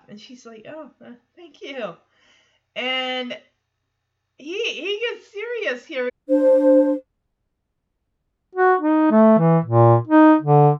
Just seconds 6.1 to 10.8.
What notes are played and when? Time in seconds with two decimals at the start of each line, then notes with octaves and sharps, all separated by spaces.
6.28 D4 C5
8.55 F#4
8.81 D#4
9.11 A3
9.38 E3
9.64 A#2
10.07 D#4
10.41 D3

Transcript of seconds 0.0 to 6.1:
And she's like, Oh, uh, thank you. And he he gets serious here.